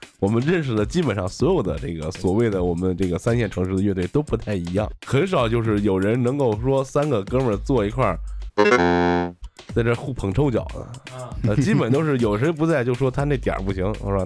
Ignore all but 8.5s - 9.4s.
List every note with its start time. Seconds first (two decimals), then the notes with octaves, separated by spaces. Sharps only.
8.58 G#2
8.64 G#3
8.71 B2
8.77 F2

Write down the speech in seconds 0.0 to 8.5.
我们认识的基本上所有的这个所谓的我们这个三线城市的乐队都不太一样，很少就是有人能够说三个哥们儿坐一块儿。